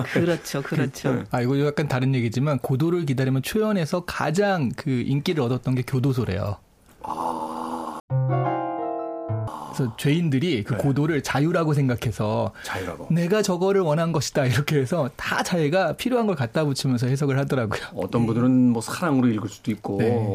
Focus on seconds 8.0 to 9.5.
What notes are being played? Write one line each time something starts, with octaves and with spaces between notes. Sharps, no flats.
C3
E4 F#4 C#5 D5 F5
D#4 E4 F5 G5 G#5 C6
A#4 E5
E6
A2